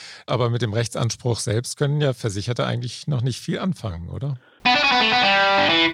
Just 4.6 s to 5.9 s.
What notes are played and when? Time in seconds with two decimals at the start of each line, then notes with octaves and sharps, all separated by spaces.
4.66 B3
4.75 D4
4.84 C#4
4.92 B3
5.01 A3
5.12 B3
5.23 G3
5.58 D3
5.70 E3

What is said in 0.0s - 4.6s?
Aber mit dem Rechtsanspruch selbst können ja Versicherte eigentlich noch nicht viel anfangen, oder?